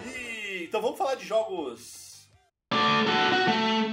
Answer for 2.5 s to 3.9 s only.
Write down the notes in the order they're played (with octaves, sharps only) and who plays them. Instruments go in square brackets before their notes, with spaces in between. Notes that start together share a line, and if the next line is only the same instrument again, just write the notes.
[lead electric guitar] A3 D5
F#4 A4
F#4
A3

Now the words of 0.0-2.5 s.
E, então vamos falar de jogos.